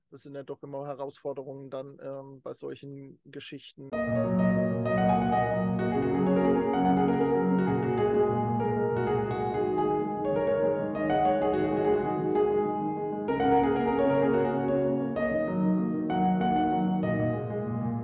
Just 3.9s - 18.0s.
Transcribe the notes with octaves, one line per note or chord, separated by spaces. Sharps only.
A#3 D#5
A#2
C#5
F#3
A#2 D#5
A#3
A#2
F#3 D#5
A#2 F#5
G#5
A#3 F#5
A#2 D#5
F#3
A#2
A#3 F#4
C#3 G#4
F#4
F#3 G#4
C#3 C#5
A#4
A#3 G#4
C#3 A#4
F#3 F#5
C#3 F#5
G#4
A#3 A#4
C#3 A#4
F#3
C#3
F#4
A#2 G#4
A#2 F#4
G#3 G#4
G#3 G#4
A#2
A#2
G#3 A#4
G#3
A#2 F#4
A#2 G#4
G#3
F#4
G#3
D#3 G#4
D#3
G#4
G#3
G#3
D#3
C#5
D#3 A#4
G#3 C#5
G#3
D#3
D#3 D#5
G#3 F#5
G#3 C#5
D#3 G#4
D#3 F#4
G#4
G#3 F#4
G#4
G#3
F#4
D#3
D#3
G#3 G#4
G#3
D#3
D#3
G#3
G#3
C#3 A#4
C#3 F#5
A#4
A#3 G#4
A#3 A#4
C#3 A#4
C#5
C#3 A#4
A#3 G#4
F#4
A#3
F#4
C#3
C#3 C#5
A#3
A#3
A#3 D#5
D#3
F#3
D#3
A#3
D#3
F#3 F#5
D#3
A#3 F#5
D#3 F#5
F#3
D#3
A#2 D#5
A#2
G#3
G#3
A#2
A#2